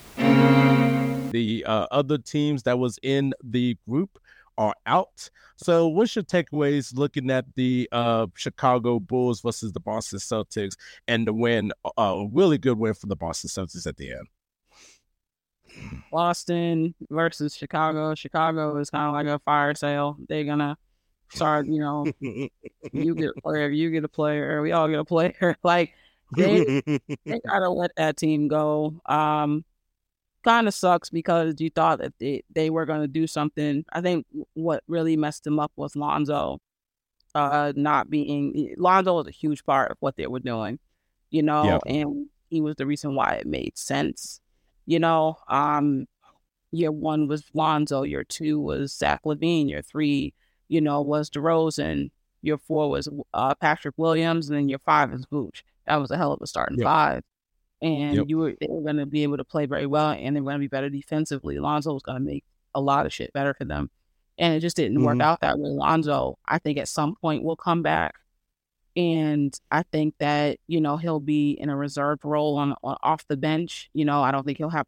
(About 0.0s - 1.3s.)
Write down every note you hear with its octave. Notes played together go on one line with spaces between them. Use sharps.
C#3 A#3 C4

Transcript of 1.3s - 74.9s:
the uh, other teams that was in the group are out. So, what's your takeaways looking at the uh, Chicago Bulls versus the Boston Celtics and the win? uh, A really good win for the Boston Celtics at the end. Boston versus Chicago. Chicago is kind of like a fire sale. They're gonna start, you know, you get a player, you get a player, we all get a player. Like they they gotta let that team go. Um, kind of sucks because you thought that they, they were gonna do something. I think what really messed them up was Lonzo, uh, not being Lonzo was a huge part of what they were doing, you know, Yeah. and he was the reason why it made sense. You know, um, year one was Lonzo, year two was Zach LaVine, year three, you know, was DeRozan, Your four was uh, Patrick Williams, and then your five is Vooch. That was a hell of a starting Yep. five. And Yep. you were they were going to be able to play very well, and they're going to be better defensively. Lonzo was going to make a lot of shit better for them, and it just didn't work Mhm. out that way. Lonzo, I think at some point will come back, and I think that you know he'll be in a reserved role on, on off the bench. You know, I don't think he'll have